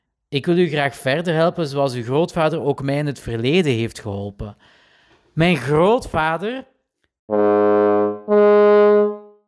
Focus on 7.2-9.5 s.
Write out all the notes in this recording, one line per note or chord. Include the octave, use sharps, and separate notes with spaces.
G#2
G#3